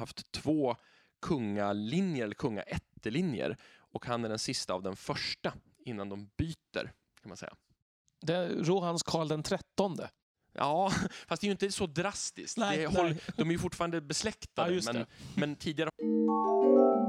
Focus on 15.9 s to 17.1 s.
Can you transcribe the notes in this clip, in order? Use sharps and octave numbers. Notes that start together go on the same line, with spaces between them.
A3 D#4 A#4
G5 A5 C#6
G4 E5 F5
B3 D4 G4 A#4 C5 C#5
E5 F#5 G5 E6
G#3 A#3